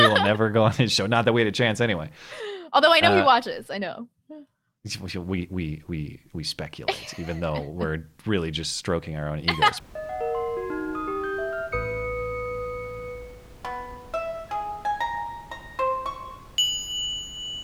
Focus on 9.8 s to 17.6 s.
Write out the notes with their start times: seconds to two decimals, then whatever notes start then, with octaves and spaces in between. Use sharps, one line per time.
9.95 D#5
10.09 F#5
10.21 A#4
10.35 C6
10.57 F#4
10.70 D#4
10.95 D#6
11.08 G4
11.24 G6
11.38 E5
11.53 F6
11.72 A1 B4 D#6 C#7
13.65 B3
14.14 E5
14.51 G#4
14.85 G#5
15.00 A#5
15.51 A#5
15.79 C5
16.06 C#6
16.58 F#7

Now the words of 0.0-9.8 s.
will never go on his show. Not that we had a chance anyway. Although I know he Uh, watches. I know. We we we we speculate, even though we're really just stroking our own egos.